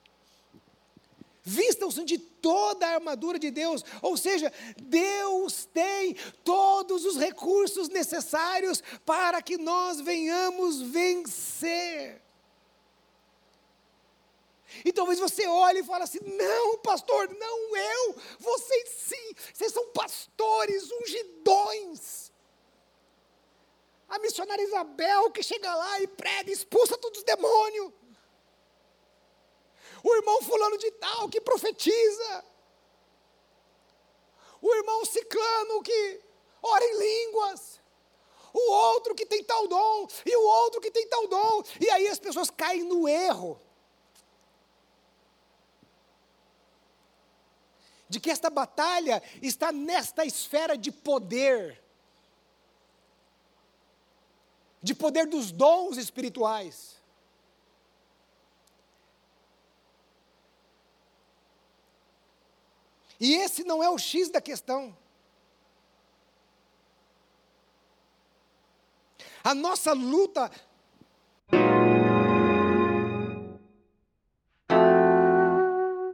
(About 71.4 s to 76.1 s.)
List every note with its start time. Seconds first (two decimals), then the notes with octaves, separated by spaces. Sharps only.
71.53 F#2 A#2 F#3 G#3 D#4 F4 B4 D#6
74.70 F2 A3 F#4